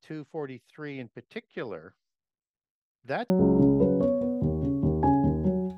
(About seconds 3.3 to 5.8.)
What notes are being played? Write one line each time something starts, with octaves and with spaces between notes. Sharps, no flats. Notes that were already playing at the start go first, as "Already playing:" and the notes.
Already playing: F#3
C#2
C#3
F#3 B4
B3 C#5
B3
D#2
C#3
D#2
C#3 G#5
D#2
F#3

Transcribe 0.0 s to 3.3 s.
243 in particular that